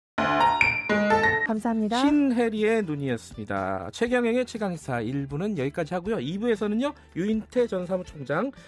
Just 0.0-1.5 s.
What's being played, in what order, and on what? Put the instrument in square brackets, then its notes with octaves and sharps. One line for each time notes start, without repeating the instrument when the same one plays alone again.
[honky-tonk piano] D2
A#5
D7
G#3
A4
A#6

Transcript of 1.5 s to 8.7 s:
감사합니다. 신혜리의 눈이었습니다. 최경영의 최강희사 1부는 여기까지 하고요. 2부에서는요. 유인태 전 사무총장,